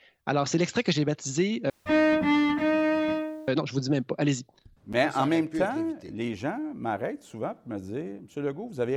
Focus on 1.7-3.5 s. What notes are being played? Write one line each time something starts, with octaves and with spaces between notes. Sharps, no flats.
D#4
D4
D#4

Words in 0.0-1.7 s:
Alors, c'est l'extrait que j'ai baptisé.